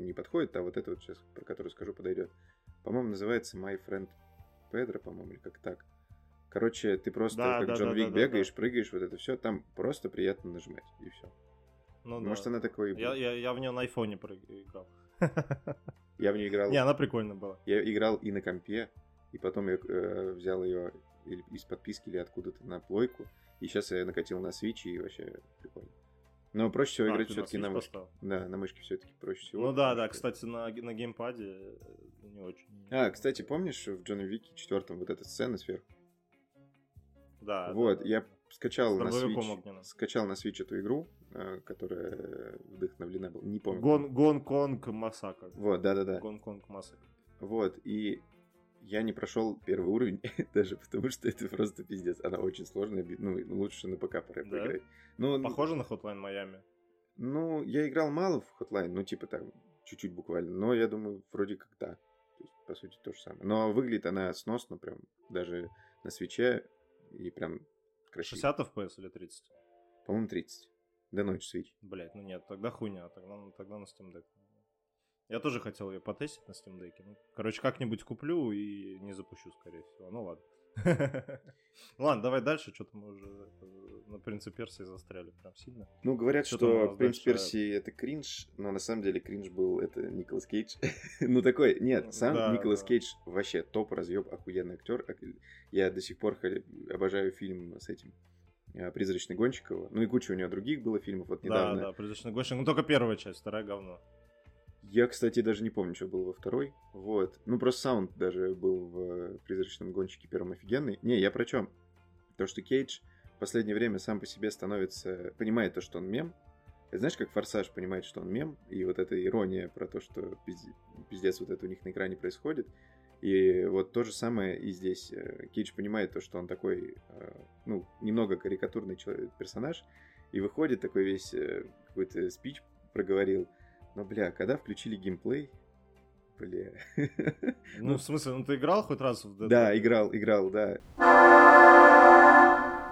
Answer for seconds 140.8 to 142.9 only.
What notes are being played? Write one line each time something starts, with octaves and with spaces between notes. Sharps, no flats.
B3 C4 D4 F4